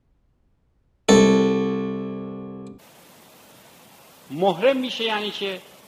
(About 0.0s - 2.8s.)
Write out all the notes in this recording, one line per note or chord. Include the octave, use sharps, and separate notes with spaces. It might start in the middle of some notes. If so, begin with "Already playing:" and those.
C2 A4